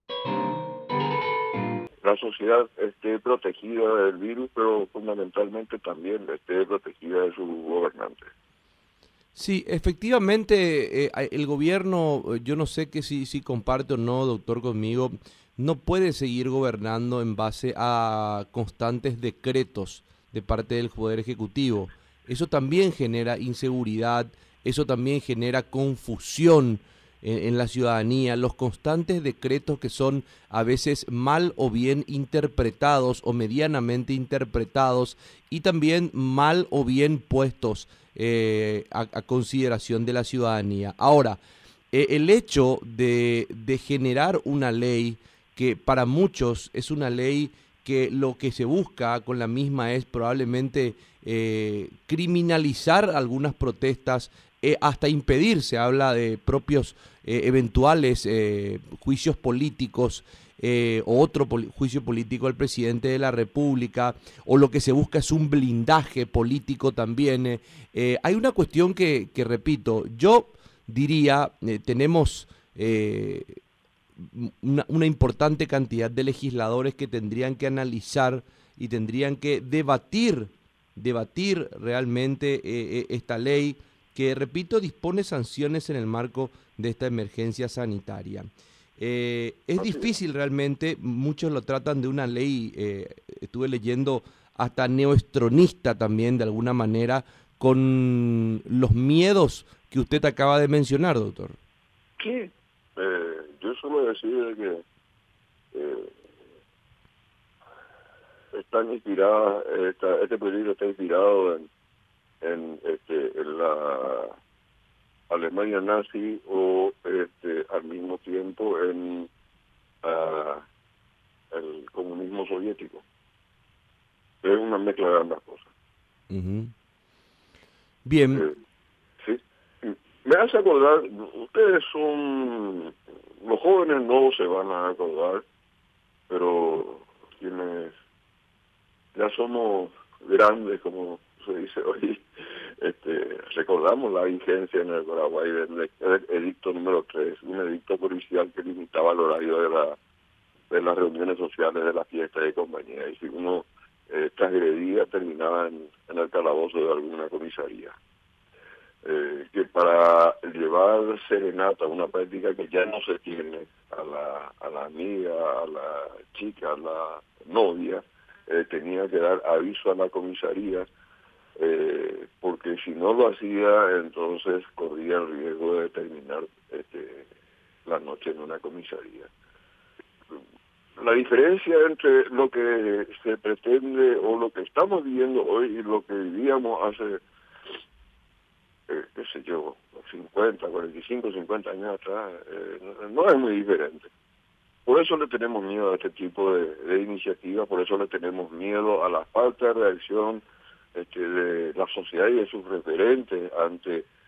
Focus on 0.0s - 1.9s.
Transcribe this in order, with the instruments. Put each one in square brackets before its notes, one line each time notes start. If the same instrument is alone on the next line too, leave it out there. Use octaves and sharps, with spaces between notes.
[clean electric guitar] B4 C#5
C3 D#3 G3 A#3 D4 A#4 C5
D3 G3 B3 A4 B4
G#4 A#4
A4 B4
A4 B4
A#2 G3 A#3 D4 F4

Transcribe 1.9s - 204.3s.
la sociedad esté protegida del virus, pero fundamentalmente también esté protegida de sus gobernantes. Sí, efectivamente, eh, el gobierno, yo no sé que si, si comparte o no, doctor, conmigo, no puede seguir gobernando en base a constantes decretos de parte del Poder Ejecutivo. Eso también genera inseguridad, eso también genera confusión en, la ciudadanía, los constantes decretos que son a veces mal o bien interpretados o medianamente interpretados y también mal o bien puestos eh, a, consideración de la ciudadanía. Ahora, eh, el hecho de, de generar una ley que para muchos es una ley que lo que se busca con la misma es probablemente eh, criminalizar algunas protestas eh, hasta impedir, se habla de propios eh, eventuales eh, juicios políticos o otro juicio político al presidente de la República, o lo que se busca es un blindaje político también. Hay una cuestión que, que, repito, yo diría, tenemos una, una importante cantidad de legisladores que tendrían que analizar y tendrían que debatir, debatir realmente esta ley que, repito, dispone sanciones en el marco de esta emergencia sanitaria. Eh, es difícil realmente, muchos lo tratan de una ley, eh, estuve leyendo hasta neoestronista también de alguna manera, con los miedos que usted acaba de mencionar, doctor. Sí, eh, yo solo decir que están inspiradas, este peligro está inspirado en en, este, en la Alemania nazi o este, al mismo tiempo en uh, el comunismo soviético. Es una mezcla de ambas cosas. Bien. Eh, sí. Me hace acordar, ustedes son, los jóvenes no se van a acordar, pero quienes ya somos grandes, como se dice hoy, este, recordamos la vigencia en el Paraguay del, edicto número 3, un edicto policial que limitaba el horario de, la, de las reuniones sociales, de las fiestas de compañía, y si uno eh, transgredía terminaba en, el calabozo de alguna comisaría. Eh, que para llevar serenata, una práctica que ya no se tiene a la, a la amiga, a la chica, a la novia, eh, tenía que dar aviso a la comisaría eh, porque si no lo hacía, entonces corría el riesgo de terminar este, la noche en una comisaría. La diferencia entre lo que se pretende o lo que estamos viviendo hoy y lo que vivíamos hace, eh, qué sé yo, 50, 45, 50 años atrás, eh, no, es muy diferente. Por eso le tenemos miedo a este tipo de, de iniciativas, por eso le tenemos miedo a la falta de reacción este, de la sociedad y de sus referentes ante